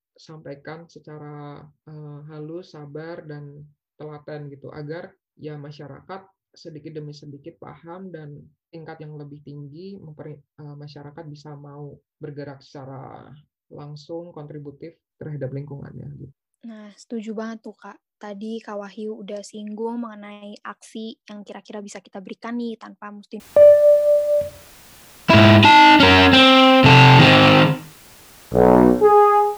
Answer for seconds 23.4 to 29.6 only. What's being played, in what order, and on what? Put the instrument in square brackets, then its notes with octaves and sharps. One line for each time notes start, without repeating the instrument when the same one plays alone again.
[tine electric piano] D5
[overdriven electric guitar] G#2 E4
D#4 A5
C#4 A#4
C4
C3 A4
D#3 C4
[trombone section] B1
G#4